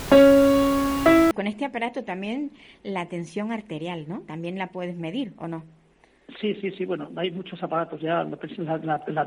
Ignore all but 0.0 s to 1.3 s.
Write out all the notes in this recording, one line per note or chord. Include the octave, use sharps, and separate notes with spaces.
C#4 C#5
E4 E5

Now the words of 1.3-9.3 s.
con este aparato también la tensión arterial, ¿no? También la puedes medir, ¿o no? Sí, sí, sí, bueno, hay muchos aparatos ya. La,